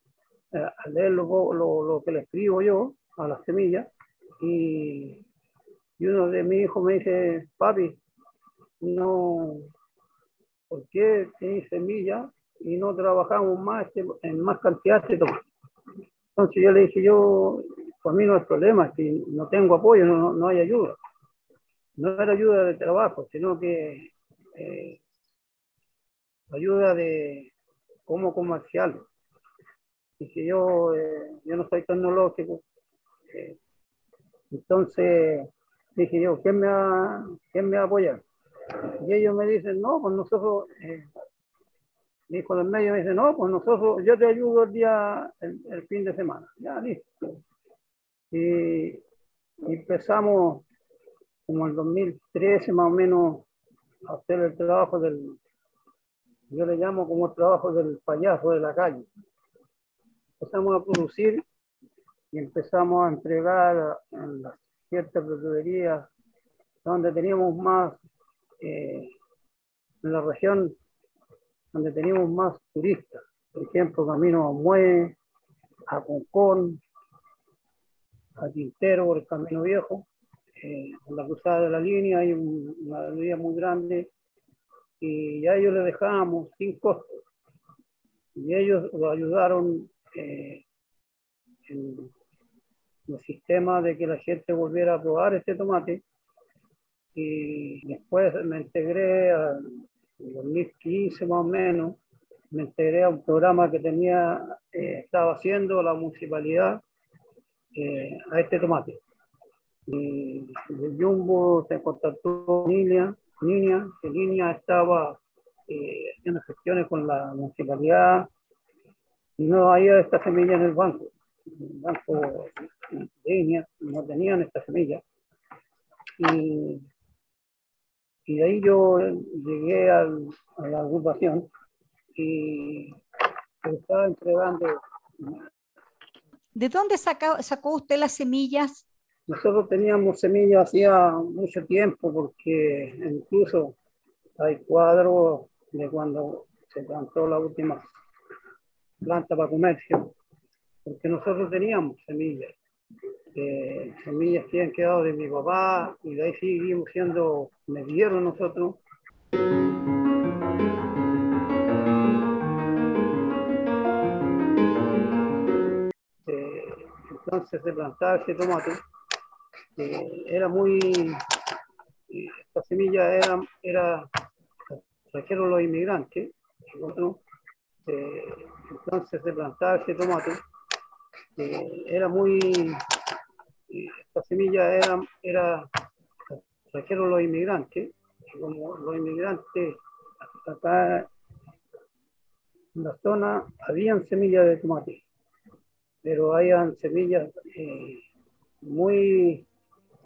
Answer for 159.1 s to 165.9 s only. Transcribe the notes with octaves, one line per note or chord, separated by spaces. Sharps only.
F#3
C#3
C#3
C#3
C#4
F3
F#2
G#3
F2
C#3
C#3
F2
C#4
A#2
A#2
G#3
A#3
D#3
D#4
A#3
G#3
C#3
C#4
C#4
A#3
F4
F3
C#3
D#4
G#3
A#2
G#3
A#3
C#3
F#3
F#3